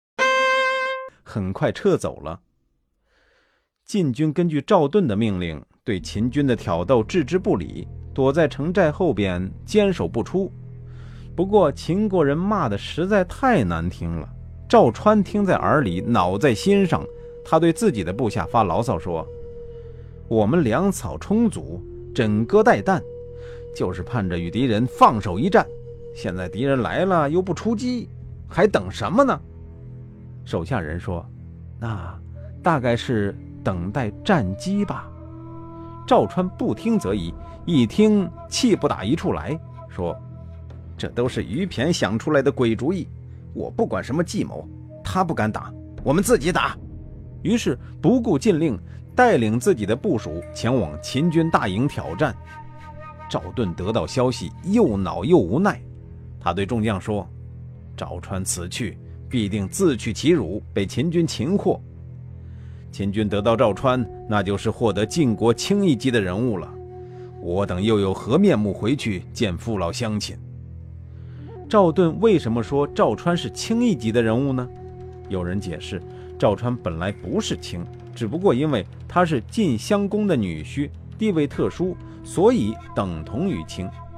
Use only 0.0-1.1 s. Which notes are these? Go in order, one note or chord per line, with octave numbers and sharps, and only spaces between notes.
C5